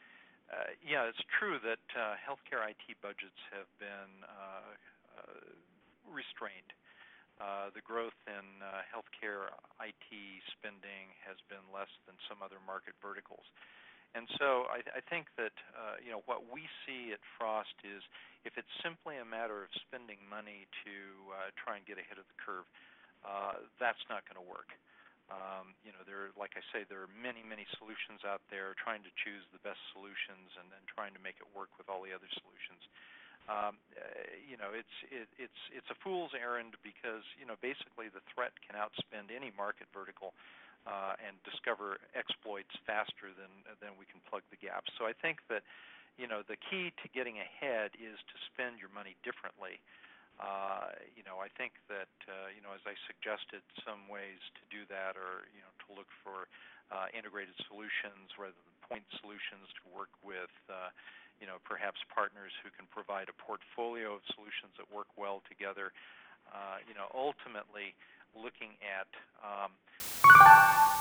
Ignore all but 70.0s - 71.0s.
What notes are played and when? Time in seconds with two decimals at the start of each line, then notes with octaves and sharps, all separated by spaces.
70.24 C#6
70.30 F#6
70.35 D6
70.40 G5
70.46 A5